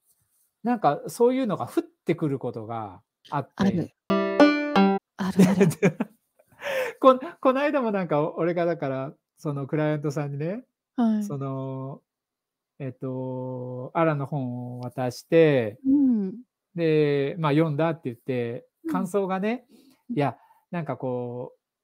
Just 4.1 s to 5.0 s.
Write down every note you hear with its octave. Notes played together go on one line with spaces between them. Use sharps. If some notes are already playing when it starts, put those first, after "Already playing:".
Already playing: G3 E4
D4
G3